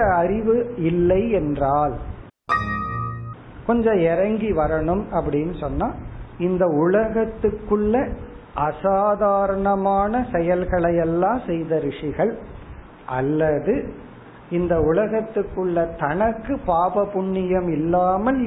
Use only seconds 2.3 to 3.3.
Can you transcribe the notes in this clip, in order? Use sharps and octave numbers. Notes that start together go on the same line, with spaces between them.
C2 F2 G#2 D6 D#6 A#6
A#2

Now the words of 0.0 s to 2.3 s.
அறிவு இல்லை என்றால்